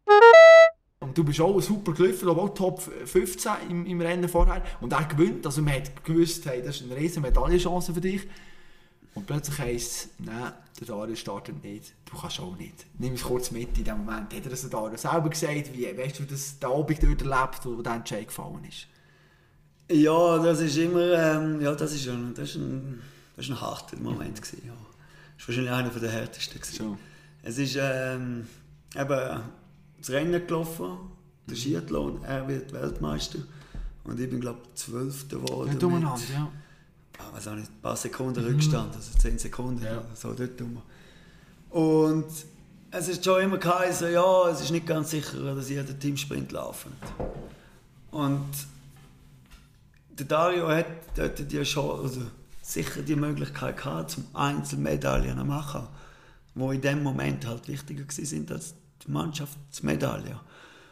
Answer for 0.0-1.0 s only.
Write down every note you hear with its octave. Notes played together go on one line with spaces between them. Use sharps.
G#4
A#4
E5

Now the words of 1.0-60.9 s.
Und du bist auch super gelaufen, auch Top 15 im, im Rennen vorher. Und er gewinnt, also man hat gewusst, hey, das ist eine riesen Medaillenchance für dich. Und plötzlich heisst es, nein, der Dario startet nicht, du kannst auch nicht. Nimm es kurz mit in dem Moment. Hat er das Dario selber gesagt? Wie, weißt du, das der Abend dort erlebt, wo der Entscheid gefallen ist? Ja, das ist immer, ähm, ja, das ist ein, das ist ein, das ist ein harter Moment gewesen, ja. Das ist wahrscheinlich einer der härtesten gewesen. So. Es ist ähm, eben das Rennen gelaufen, der Skiathlon, er wird Weltmeister und ich bin glaube ich Zwölfter geworden. Nicht umeinander, ja. ah, weiß auch nicht, ein paar Sekunden Rückstand, also 10 Sekunden, Ja. so dort rum. Und es ist schon immer geheißen, ja, es ist nicht ganz sicher, dass jeder Teamsprint laufen. Und der Dario hat dort die Chance, also sicher die Möglichkeit gehabt, zum Einzelmedaillen zu machen, wo in dem Moment halt wichtiger sind als die Mannschaftsmedaille.